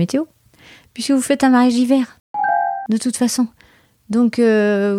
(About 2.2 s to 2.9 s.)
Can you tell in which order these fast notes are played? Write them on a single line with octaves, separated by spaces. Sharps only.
G#5 G5 G6 F5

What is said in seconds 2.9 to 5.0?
de toute façon. Donc euh,